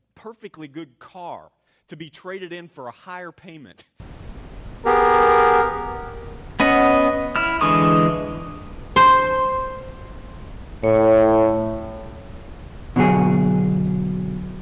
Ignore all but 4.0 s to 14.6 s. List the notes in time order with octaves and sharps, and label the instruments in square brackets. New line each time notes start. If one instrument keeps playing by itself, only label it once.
[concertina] B3 G4 G#4 [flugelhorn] A#4
[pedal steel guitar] B3 C#4 D#5 F#5
E4 F6
D3 E3 G#3 C#6 D#6
[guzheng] C5
[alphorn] A2 [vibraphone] C#5
[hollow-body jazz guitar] B2 D3 F#3 G#4